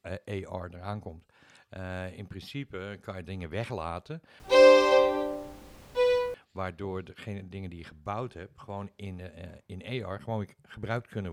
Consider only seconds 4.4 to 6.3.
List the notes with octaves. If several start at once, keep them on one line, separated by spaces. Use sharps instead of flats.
D4 G4 C5
B4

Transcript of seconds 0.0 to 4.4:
AR eraan komt. Eh, in principe kan je dingen weglaten,